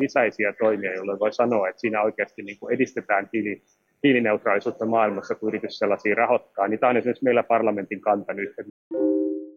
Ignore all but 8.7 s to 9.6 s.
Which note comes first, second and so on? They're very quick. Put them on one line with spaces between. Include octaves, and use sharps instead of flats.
E4 C5 G4 D#4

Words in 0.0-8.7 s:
lisäisiä toimia, jolloin voi sanoa, että siinä oikeasti niin kuin edistetään hiili, hiilineutraalisuutta maailmassa, kun yritys sellaisia rahoittaa. Niin tämä on esimerkiksi meillä parlamentin kanta nyt, että